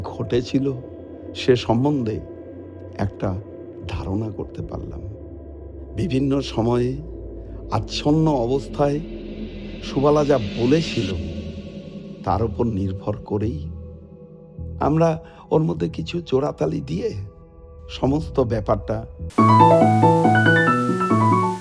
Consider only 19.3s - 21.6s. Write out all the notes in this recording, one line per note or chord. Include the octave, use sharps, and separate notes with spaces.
A2 C#6
B5
E3 A5
E5
A2 F#5
E3 A5
A2 F#5
F#6
E3 F#6
A6
B2 E6
F#3
E6
A2 C#6
B5
F#3 C#6
A5